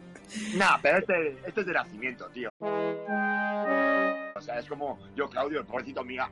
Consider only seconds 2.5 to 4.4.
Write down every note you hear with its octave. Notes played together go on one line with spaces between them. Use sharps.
E3 G#3
G#3 G5
G3 C#4 D#5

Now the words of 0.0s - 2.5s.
Nah, pero este, este es de nacimiento, tío.